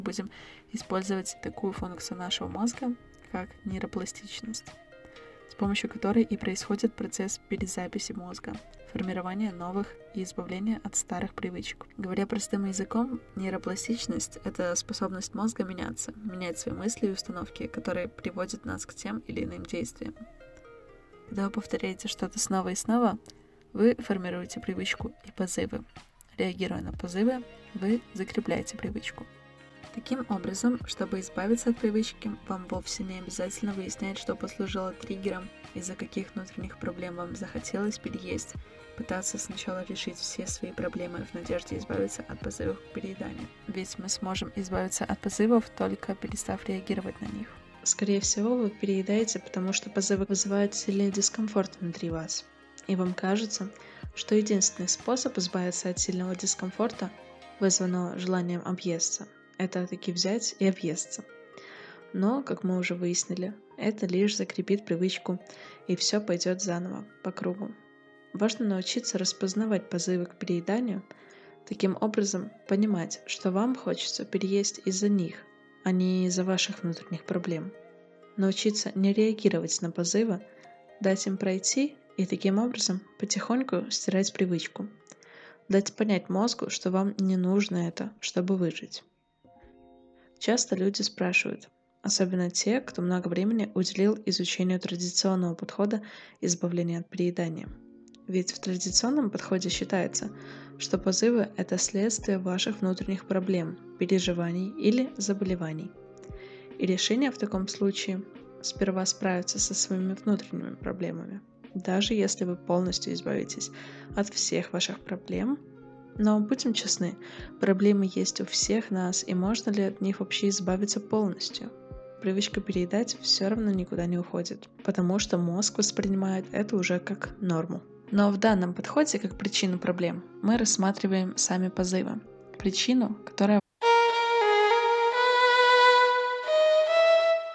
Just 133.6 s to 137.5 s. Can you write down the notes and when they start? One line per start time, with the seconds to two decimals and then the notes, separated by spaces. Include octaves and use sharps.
133.83 A#4
134.12 A#4
134.41 G#4
134.70 A#4
135.14 B4
136.45 D#5
136.89 E5